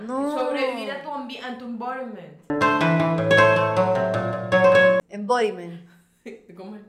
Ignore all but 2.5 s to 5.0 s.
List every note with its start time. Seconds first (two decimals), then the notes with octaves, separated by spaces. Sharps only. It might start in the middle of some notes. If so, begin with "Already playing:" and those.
Already playing: D3
2.61 A3 C5
2.81 E3 B4
3.00 E3
3.18 A2
3.31 C#5
3.37 A3 C5
3.56 A3
3.77 F#3
3.95 C3
4.14 A#2
4.33 A#2
4.52 F#3 C#5
4.64 C5
4.72 A#2 C#5